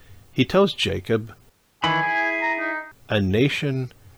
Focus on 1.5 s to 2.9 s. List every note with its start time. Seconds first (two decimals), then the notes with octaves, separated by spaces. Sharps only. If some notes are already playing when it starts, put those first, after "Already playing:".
1.84 D#3 E3 G#5 B5
2.03 E4 G#4
2.42 A#5
2.60 D#4